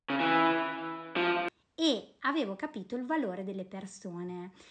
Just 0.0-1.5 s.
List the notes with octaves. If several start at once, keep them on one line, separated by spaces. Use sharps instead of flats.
C#3
E3
F3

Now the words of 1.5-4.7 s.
e avevo capito il valore delle persone.